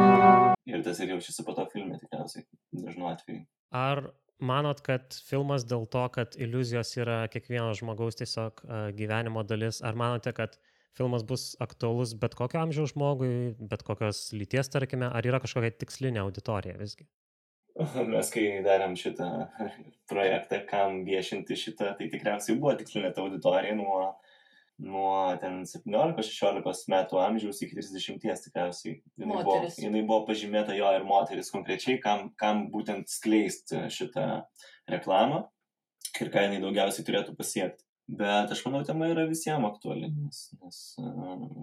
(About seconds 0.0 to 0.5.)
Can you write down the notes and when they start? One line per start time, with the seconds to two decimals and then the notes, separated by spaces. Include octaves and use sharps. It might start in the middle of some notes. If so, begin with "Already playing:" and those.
Already playing: B2 G3 F#4
0.15 F#5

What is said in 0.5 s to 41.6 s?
Ir tas ir jaučiasi po to filme tikriausiai, dažnu atveju. Ar manot, kad filmas dėl to, kad iliuzijos yra kiekvieno žmogaus tiesiog gyvenimo dalis, ar manote, kad filmas bus aktualus bet kokio amžiaus žmogui, bet kokios lyties, tarkime, ar yra kažkokia tikslinė auditorija visgi? Mes kai darėm šitą projektą, kam viešinti šitą, tai tikriausiai buvo tikslinė ta auditorija nuo nuo ten 17-16 metų amžiaus iki 30 tikriausiai. Jinai buvo, jinai buvo pažymėta jo ir moteris konkrečiai, kam, kam būtent skleisti šitą reklamą ir ką jinai daugiausiai turėtų pasiekti. Bet aš manau, tema yra visiems aktuali, nes, nes,